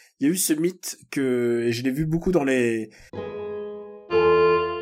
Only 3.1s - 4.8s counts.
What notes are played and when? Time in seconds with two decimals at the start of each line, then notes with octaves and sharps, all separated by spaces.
3.13 G#3 G#4 B4
4.10 E2 F4 A4 G#5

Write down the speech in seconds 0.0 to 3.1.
il y a eu ce mythe que et je l'ai vu beaucoup dans les